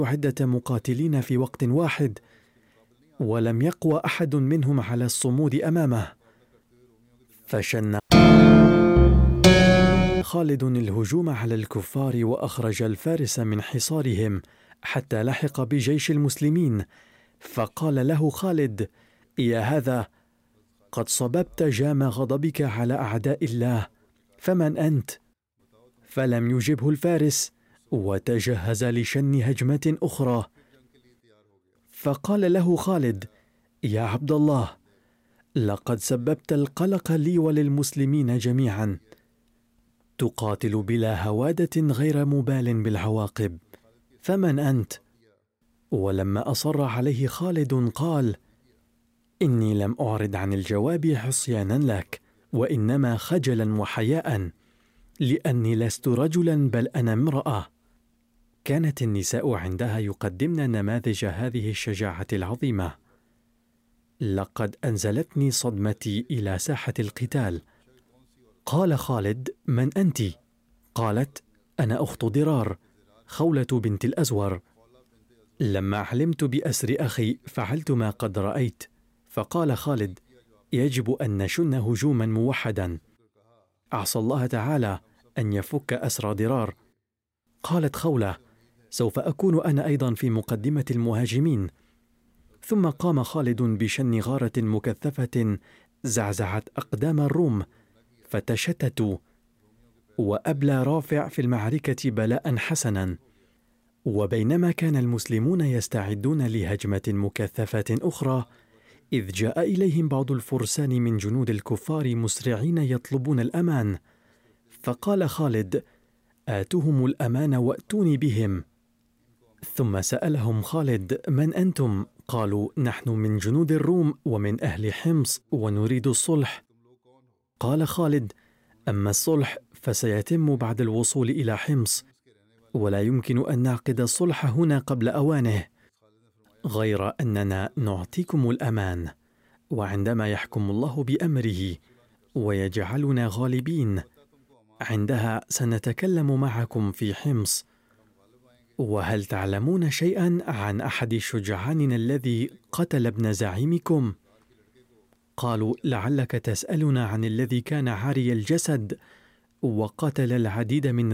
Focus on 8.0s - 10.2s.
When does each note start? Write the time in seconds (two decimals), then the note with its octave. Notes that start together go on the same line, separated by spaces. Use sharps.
8.12 E1 D#3 F3 A3
8.96 C2
9.44 D#1 F#3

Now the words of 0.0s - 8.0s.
عدة مقاتلين في وقت واحد ولم يقوى أحد منهم على الصمود أمامه. فشن